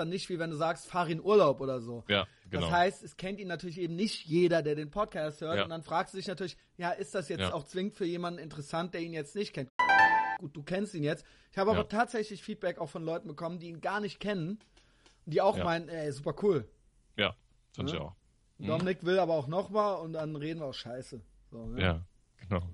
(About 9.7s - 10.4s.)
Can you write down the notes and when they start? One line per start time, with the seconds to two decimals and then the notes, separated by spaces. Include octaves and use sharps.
9.79 B5
9.89 G5
9.99 A5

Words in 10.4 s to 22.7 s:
Gut, du kennst ihn jetzt. Ich habe aber tatsächlich Feedback auch von Leuten bekommen, die ihn gar nicht kennen, die auch meinen, ey, super cool. Ja, fand ich auch. Dominik will aber auch noch mal und dann reden wir auch Scheiße. So, ne? Ja, genau.